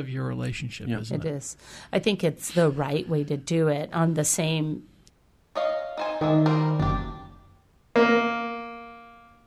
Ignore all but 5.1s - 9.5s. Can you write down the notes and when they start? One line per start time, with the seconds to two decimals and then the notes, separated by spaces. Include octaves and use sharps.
5.55 C#5 D#5 F5
5.97 D#4 C5 G#5
6.21 D#3 G#3 D4 E5
6.46 G3 A#4 C5
6.79 F#1 D4 G4
7.96 A#3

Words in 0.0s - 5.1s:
of your relationship, isn't It it? is. I think it's the right way to do it. On the same,